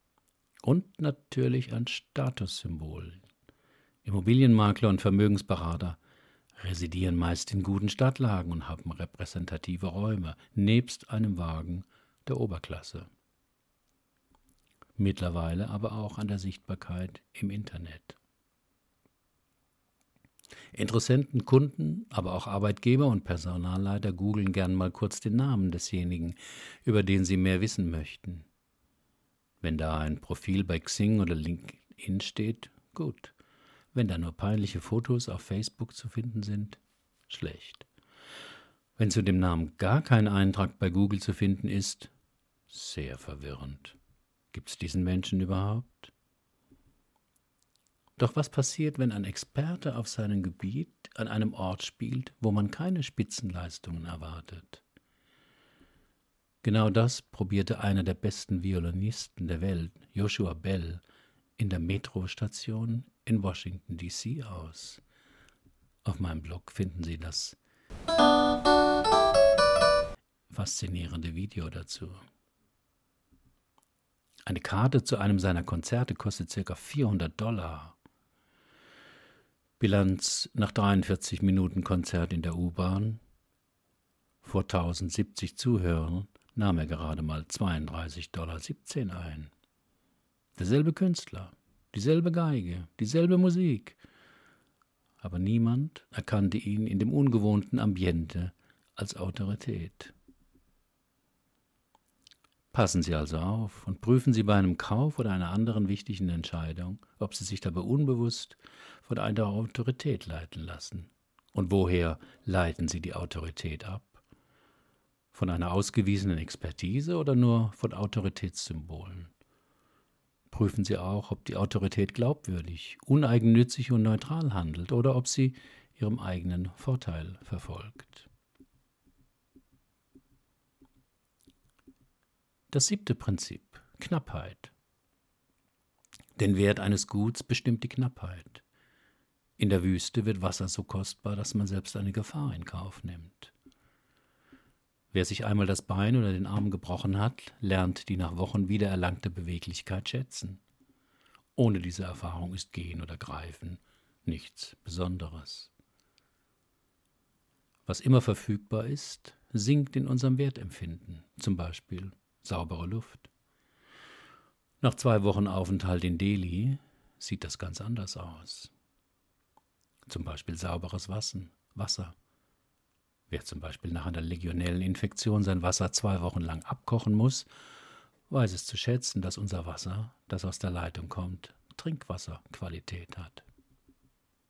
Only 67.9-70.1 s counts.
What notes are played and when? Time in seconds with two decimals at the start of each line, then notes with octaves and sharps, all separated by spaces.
68.08 E4
68.19 B3 D4
68.65 D4 F#4
69.05 A4
69.12 E4 G4
69.34 C#5 E5
69.58 B4 D5
69.76 E5
69.81 B4 D5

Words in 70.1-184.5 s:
faszinierende Video dazu. Eine Karte zu einem seiner Konzerte kostet ca. 400 Dollar. Bilanz nach 43 Minuten Konzert in der U-Bahn vor 1070 Zuhörern nahm er gerade mal 32,17 Dollar ein. Derselbe Künstler, dieselbe Geige, dieselbe Musik, aber niemand erkannte ihn in dem ungewohnten Ambiente als Autorität. Passen Sie also auf und prüfen Sie bei einem Kauf oder einer anderen wichtigen Entscheidung, ob Sie sich dabei unbewusst von einer Autorität leiten lassen. Und woher leiten Sie die Autorität ab? Von einer ausgewiesenen Expertise oder nur von Autoritätssymbolen? Prüfen Sie auch, ob die Autorität glaubwürdig, uneigennützig und neutral handelt oder ob sie ihrem eigenen Vorteil verfolgt. Das siebte Prinzip Knappheit. Den Wert eines Guts bestimmt die Knappheit. In der Wüste wird Wasser so kostbar, dass man selbst eine Gefahr in Kauf nimmt. Wer sich einmal das Bein oder den Arm gebrochen hat, lernt die nach Wochen wiedererlangte Beweglichkeit schätzen. Ohne diese Erfahrung ist Gehen oder Greifen nichts Besonderes. Was immer verfügbar ist, sinkt in unserem Wertempfinden, zum Beispiel saubere Luft. Nach zwei Wochen Aufenthalt in Delhi sieht das ganz anders aus. Zum Beispiel sauberes Wasser. Wer zum Beispiel nach einer legionellen Infektion sein Wasser zwei Wochen lang abkochen muss, weiß es zu schätzen, dass unser Wasser, das aus der Leitung kommt, Trinkwasserqualität hat.